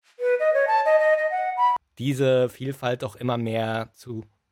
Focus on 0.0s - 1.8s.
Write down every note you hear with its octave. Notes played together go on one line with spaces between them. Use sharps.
B4
D#5
C#5
A5
D#5
D#5
D#5
F#5
B5